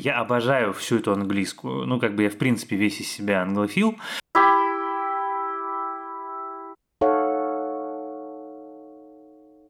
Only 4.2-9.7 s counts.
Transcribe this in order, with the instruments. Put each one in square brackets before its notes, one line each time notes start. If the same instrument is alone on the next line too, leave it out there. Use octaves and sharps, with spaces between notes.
[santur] E4 G4
[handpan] D#4 A4 C#5 F5 F#5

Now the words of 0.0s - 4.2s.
Я обожаю всю эту английскую. Ну, как бы я, в принципе, весь из себя англофил.